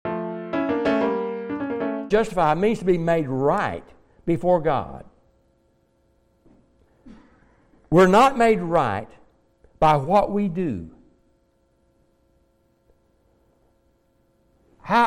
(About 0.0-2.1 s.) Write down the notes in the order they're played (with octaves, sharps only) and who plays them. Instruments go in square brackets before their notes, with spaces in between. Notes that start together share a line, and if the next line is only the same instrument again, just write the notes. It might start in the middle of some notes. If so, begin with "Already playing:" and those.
[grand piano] F3 A3
C#4 E4
A#3 D4
A3 C#4
G3 A#3
D4
C#4
A#3
A3 C#4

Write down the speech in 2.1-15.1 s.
justified means to be made right before God. We're not made right by what we do. How